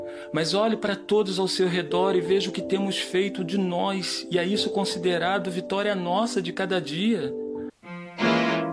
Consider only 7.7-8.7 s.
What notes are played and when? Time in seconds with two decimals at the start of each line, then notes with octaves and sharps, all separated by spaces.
7.84 F3
8.19 E3 G#3 A#3 C#4 E4 F4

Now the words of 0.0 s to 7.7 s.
Mas olhe para todos ao seu redor e veja o que temos feito de nós, e a isso considerado vitória nossa de cada dia.